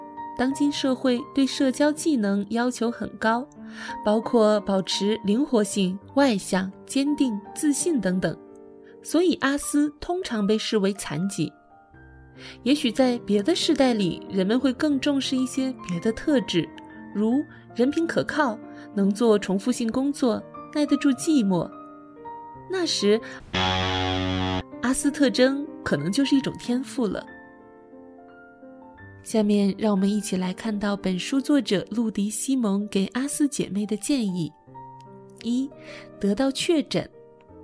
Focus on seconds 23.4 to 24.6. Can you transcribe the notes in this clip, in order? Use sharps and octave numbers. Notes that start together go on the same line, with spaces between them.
F#2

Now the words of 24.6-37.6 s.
阿斯特征可能就是一种天赋了。下面，让我们一起来看到本书作者路迪·西蒙给阿斯姐妹的建议：一、得到确诊；